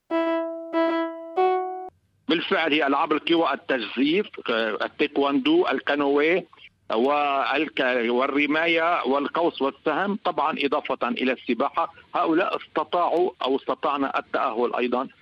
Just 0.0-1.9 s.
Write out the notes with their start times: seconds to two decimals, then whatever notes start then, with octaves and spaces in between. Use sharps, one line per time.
0.11 E4
0.74 E4
1.37 F#4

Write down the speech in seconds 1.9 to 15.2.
بالفعل هي ألعاب القوى التجزيف التيكواندو الكانوي والرماية والقوس والسهم طبعا إضافة إلى السباحة هؤلاء استطاعوا أو استطعنا التأهل أيضا